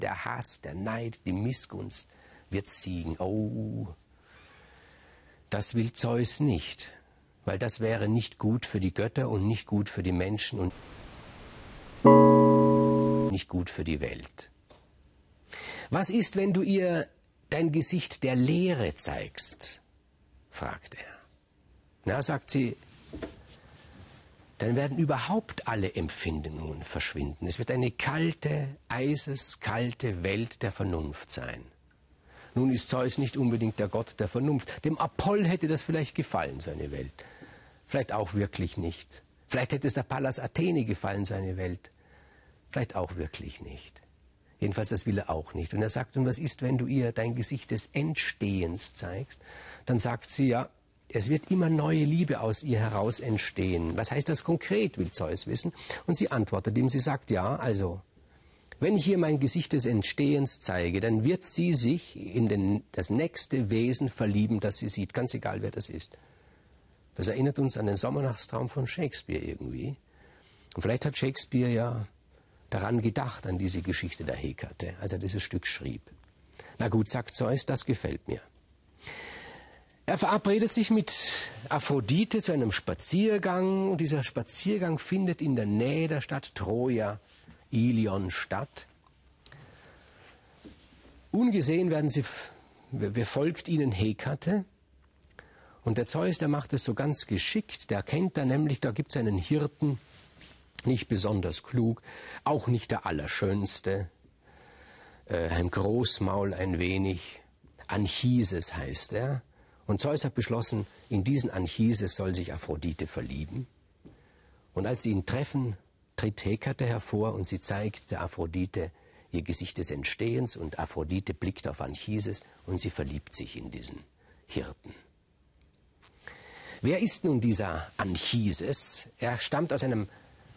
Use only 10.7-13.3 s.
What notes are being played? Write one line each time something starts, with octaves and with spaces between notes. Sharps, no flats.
C3 A#3 D#4 G#4 C#5 B5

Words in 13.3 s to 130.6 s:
nicht gut für die Welt. Was ist, wenn du ihr dein Gesicht der Leere zeigst? fragt er. Na, sagt sie, dann werden überhaupt alle Empfindungen verschwinden. Es wird eine kalte, eiseskalte Welt der Vernunft sein. Nun ist Zeus nicht unbedingt der Gott der Vernunft. Dem Apoll hätte das vielleicht gefallen, seine Welt. Vielleicht auch wirklich nicht. Vielleicht hätte es der Pallas Athene gefallen, seine Welt. Vielleicht auch wirklich nicht. Jedenfalls, das will er auch nicht. Und er sagt, und was ist, wenn du ihr dein Gesicht des Entstehens zeigst? Dann sagt sie, ja, es wird immer neue Liebe aus ihr heraus entstehen. Was heißt das konkret, will Zeus wissen. Und sie antwortet ihm, sie sagt, ja, also, wenn ich ihr mein Gesicht des Entstehens zeige, dann wird sie sich in den, das nächste Wesen verlieben, das sie sieht, ganz egal wer das ist. Das erinnert uns an den Sommernachtstraum von Shakespeare irgendwie. Und vielleicht hat Shakespeare ja daran gedacht, an diese Geschichte der Hekate, als er dieses Stück schrieb. Na gut, sagt Zeus, das gefällt mir. Er verabredet sich mit Aphrodite zu einem Spaziergang. Und dieser Spaziergang findet in der Nähe der Stadt Troja, Ilion, statt. Ungesehen werden sie, wer folgt ihnen Hekate. Und der Zeus, der macht es so ganz geschickt, der erkennt da nämlich, da gibt es einen Hirten, nicht besonders klug, auch nicht der Allerschönste, äh, ein Großmaul ein wenig, Anchises heißt er, und Zeus hat beschlossen, in diesen Anchises soll sich Aphrodite verlieben. Und als sie ihn treffen, tritt Hekate hervor und sie zeigt der Aphrodite ihr Gesicht des Entstehens und Aphrodite blickt auf Anchises und sie verliebt sich in diesen Hirten. Wer ist nun dieser Anchises? Er stammt aus einem